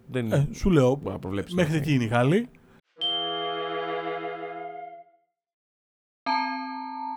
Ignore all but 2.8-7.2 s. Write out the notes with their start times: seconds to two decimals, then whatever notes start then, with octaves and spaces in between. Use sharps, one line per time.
3.01 E3 G#4 F5 G7
6.26 C4 A5 A#5